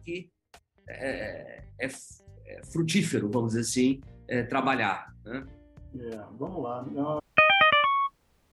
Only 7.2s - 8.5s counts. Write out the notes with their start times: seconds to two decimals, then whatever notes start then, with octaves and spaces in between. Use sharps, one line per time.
7.38 D#5
7.50 G5
7.61 D#5
7.72 D5
7.84 C#6